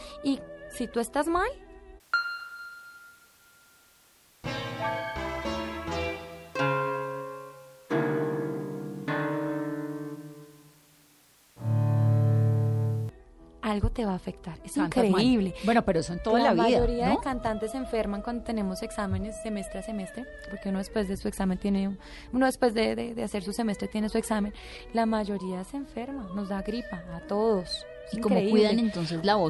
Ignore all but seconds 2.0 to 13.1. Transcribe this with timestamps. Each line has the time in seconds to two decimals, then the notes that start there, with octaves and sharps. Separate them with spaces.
2.14 F6
4.44 A1 B2 D#3 C4 C#4
4.80 E5 A5 D6 G6 G#6 C#7
5.16 C2 G3 E4
5.45 D#2 A3 D#4 F4 C#5
5.87 E2 E3 G4
6.55 C#3 C5
7.90 C2 D3 D#3 A#3 E4
9.08 D3 D#3 D4 D#4
11.59 A2 D3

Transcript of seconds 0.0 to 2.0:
Y si tú estás mal,